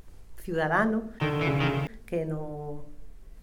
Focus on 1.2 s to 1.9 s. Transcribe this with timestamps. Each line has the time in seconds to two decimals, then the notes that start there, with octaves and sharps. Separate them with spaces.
1.21 D3 D#3
1.41 E3
1.47 C#3
1.61 D#3
1.63 C#3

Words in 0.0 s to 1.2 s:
ciudadanos